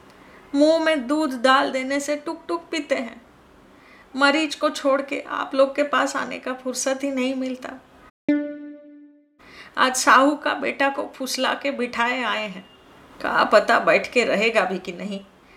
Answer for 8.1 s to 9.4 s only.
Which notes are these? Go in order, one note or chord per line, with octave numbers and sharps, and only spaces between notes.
D4